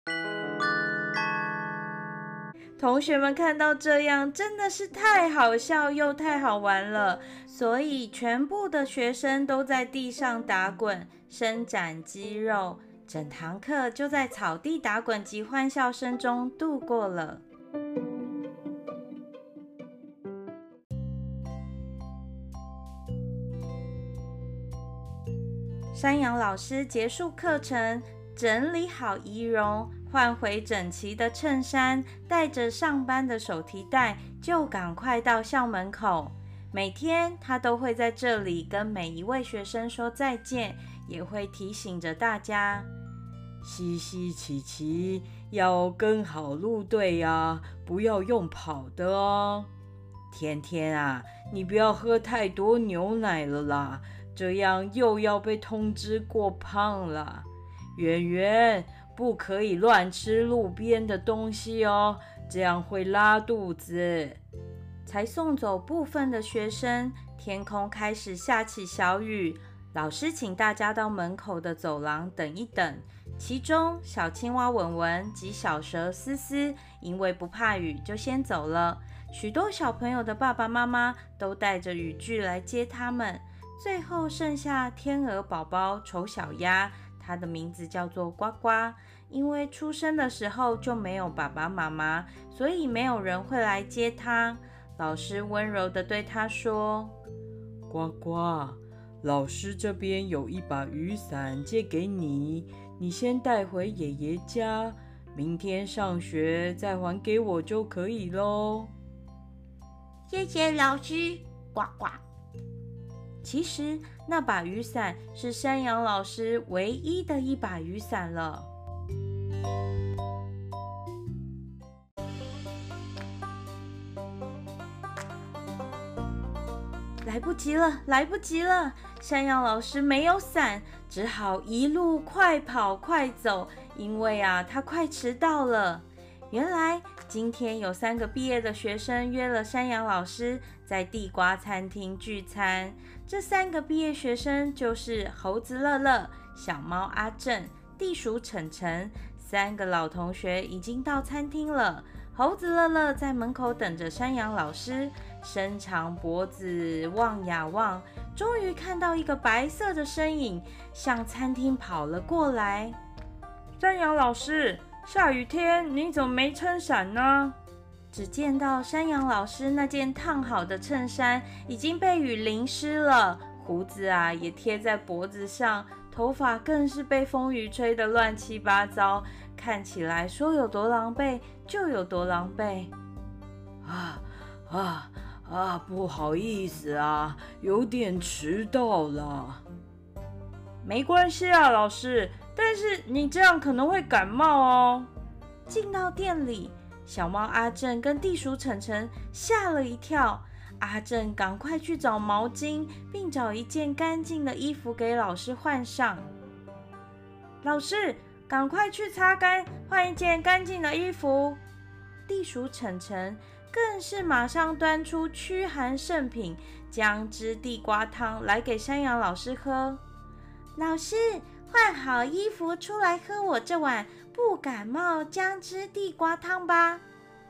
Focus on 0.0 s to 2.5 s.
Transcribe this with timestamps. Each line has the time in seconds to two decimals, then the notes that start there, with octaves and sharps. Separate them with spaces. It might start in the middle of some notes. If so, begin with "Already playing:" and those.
0.07 E3 F#6 B6 F#7
0.24 G#3
0.43 D3
0.60 D6 F#6 A6
1.14 A5 C#6 G#6 B6